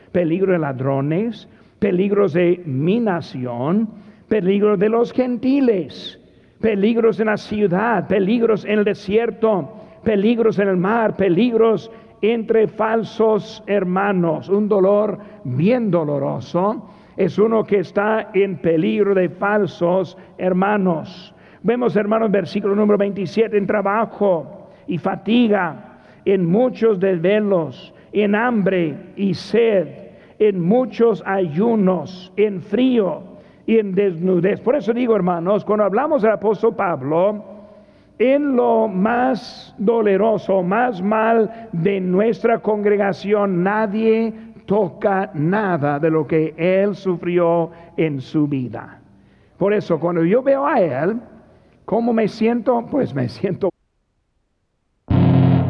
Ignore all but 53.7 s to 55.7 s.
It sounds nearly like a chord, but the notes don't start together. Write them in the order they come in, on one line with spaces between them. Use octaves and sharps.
G2 C3 F3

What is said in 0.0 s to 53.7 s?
peligro de ladrones, peligros de mi nación, peligros de los gentiles peligros en la ciudad, peligros en el desierto, peligros en el mar, peligros entre falsos hermanos. Un dolor bien doloroso es uno que está en peligro de falsos hermanos. Vemos, hermanos, versículo número 27, en trabajo y fatiga, en muchos desvelos, en hambre y sed, en muchos ayunos, en frío y en desnudez. Por eso digo, hermanos, cuando hablamos del apóstol Pablo, en lo más doloroso, más mal de nuestra congregación, nadie toca nada de lo que él sufrió en su vida. Por eso, cuando yo veo a él, ¿Cómo me siento? Pues me siento